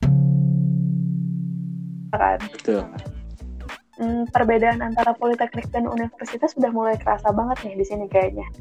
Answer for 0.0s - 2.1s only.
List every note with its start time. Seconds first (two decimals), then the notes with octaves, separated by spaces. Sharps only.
0.03 C#3 F3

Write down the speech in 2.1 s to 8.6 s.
kan. betul Hmm, perbedaan antara politeknik dan universitas sudah mulai kerasa banget nih di sini kayaknya